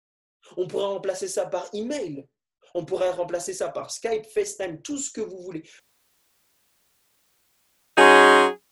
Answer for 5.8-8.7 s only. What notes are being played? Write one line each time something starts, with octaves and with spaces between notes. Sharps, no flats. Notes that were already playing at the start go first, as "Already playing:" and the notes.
F#3 C#4 D#4 G#4 C6